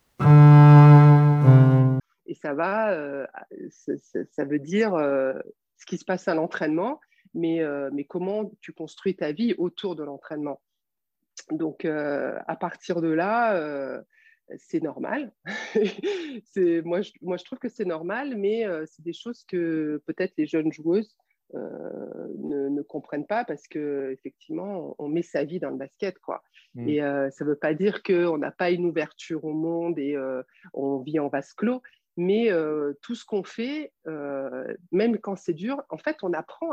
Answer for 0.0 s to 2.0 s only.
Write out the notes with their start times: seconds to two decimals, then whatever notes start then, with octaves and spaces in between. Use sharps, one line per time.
0.21 D3
1.43 C3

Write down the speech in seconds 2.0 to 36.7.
Et ça va, euh, ça, veut dire euh, ce qui se passe à l'entraînement, mais, mais comment tu construis ta vie autour de l'entraînement. Donc, à partir de là, c'est normal. moi, je, moi, je trouve que c'est normal, mais c'est des choses que peut-être les jeunes joueuses euh, ne, ne, comprennent pas parce que effectivement on met sa vie dans le basket quoi. Mm. et euh, ça veut pas dire qu'on n'a pas une ouverture au monde et euh, on vit en vase clos. Mais euh, tout ce qu'on fait euh, même quand c'est dur en fait on apprend